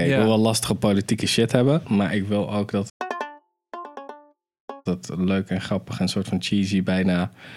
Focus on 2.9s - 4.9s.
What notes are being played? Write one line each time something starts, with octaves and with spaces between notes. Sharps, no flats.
F#4
F4
D4
F4
D4
C#4
D4
C#4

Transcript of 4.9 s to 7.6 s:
het leuk en grappig en soort van cheesy bijna